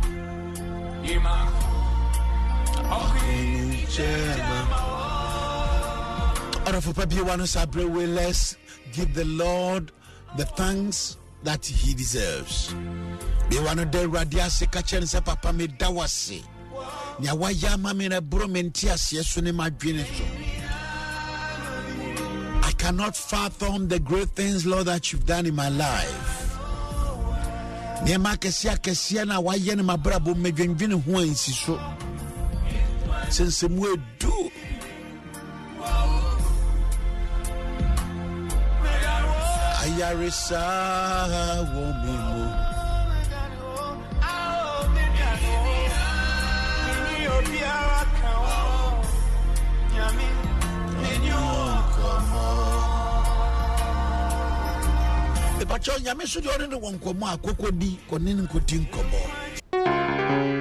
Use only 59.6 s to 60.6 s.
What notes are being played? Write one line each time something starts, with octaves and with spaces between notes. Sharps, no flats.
F#4
C#2 F4
C#2
G4
C#3